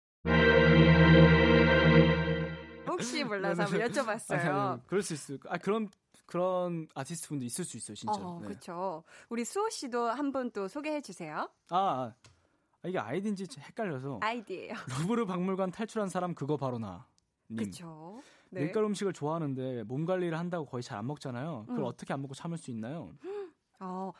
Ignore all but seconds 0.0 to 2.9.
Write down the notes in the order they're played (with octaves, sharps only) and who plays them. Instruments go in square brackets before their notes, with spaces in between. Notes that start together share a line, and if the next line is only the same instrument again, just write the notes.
[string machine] D#2 E3 A#4 C5 G6 B6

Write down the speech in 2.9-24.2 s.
혹시 몰라서 한번 여쭤봤어요. 아니, 그럴 수 있어요. 아, 그런, 그런 아티스트 분도 있을 수 있어요, 진짜. 어, 네. 그렇죠. 우리 수호 씨도 한분또 소개해 주세요. 아, 아, 이게 아이디인지 헷갈려서. 아이디예요. 루브르 박물관 탈출한 사람 그거 바로 나. 그렇죠. 네. 밀가루 음식을 좋아하는데 몸 관리를 한다고 거의 잘안 먹잖아요. 그걸 음. 어떻게 안 먹고 참을 수 있나요? 어,